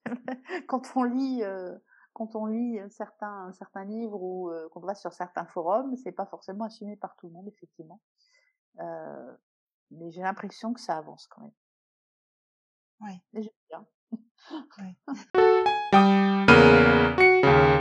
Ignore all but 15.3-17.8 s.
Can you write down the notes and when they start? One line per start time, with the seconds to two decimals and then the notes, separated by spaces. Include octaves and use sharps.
15.35 F#4 A4
15.66 G#5
15.92 G3 G5 D#6
16.48 E2 C#3 A#3 B5 F6 D#7
17.18 F#4 C#7
17.43 D#2 C#3